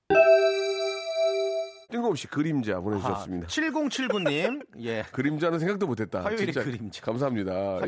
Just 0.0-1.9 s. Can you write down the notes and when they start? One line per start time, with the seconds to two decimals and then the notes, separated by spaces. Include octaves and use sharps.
0.10 G4 E5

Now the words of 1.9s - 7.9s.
뜬금없이 그림자 아, 보내주셨습니다. 7079님. 예. 그림자는 생각도 못했다. 화요일의 진짜 그림자. 감사합니다.